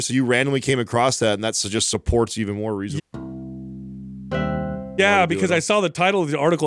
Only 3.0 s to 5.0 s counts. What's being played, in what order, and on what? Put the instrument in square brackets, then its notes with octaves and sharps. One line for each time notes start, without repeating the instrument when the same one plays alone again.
[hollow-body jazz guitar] C2
[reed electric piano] D#2 G3 F#6 [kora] C4 E5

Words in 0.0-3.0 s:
So you randomly came across that, and that just supports even more reason.